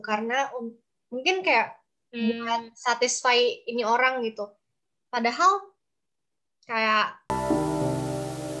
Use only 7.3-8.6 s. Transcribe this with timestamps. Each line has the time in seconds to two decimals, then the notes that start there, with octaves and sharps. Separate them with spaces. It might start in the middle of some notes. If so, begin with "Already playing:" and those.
Already playing: C2 A5 B5
7.50 D#3
7.81 C3